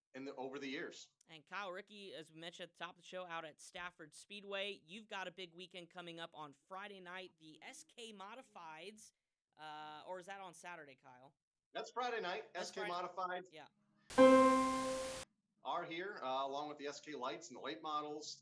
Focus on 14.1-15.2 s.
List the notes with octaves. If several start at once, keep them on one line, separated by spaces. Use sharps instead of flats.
C4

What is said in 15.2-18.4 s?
Are here uh, along with the SK Lights and the late models.